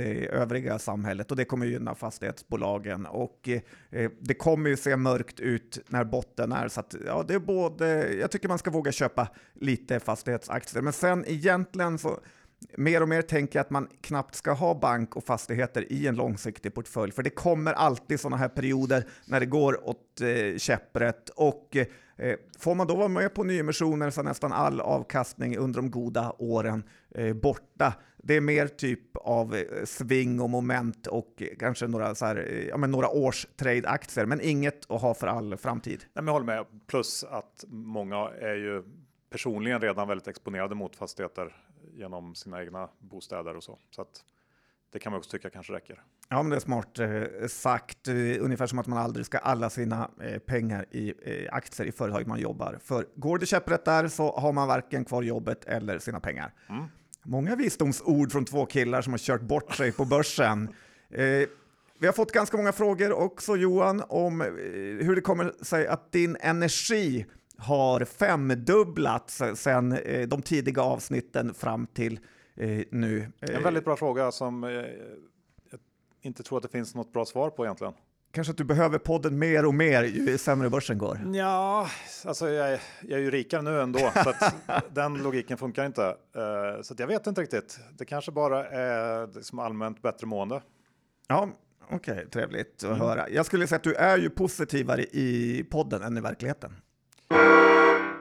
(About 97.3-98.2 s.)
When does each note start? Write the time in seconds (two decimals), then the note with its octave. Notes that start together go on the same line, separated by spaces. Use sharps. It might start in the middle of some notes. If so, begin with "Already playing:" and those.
97.31 G2 E3 E4 G4 A#4 C#6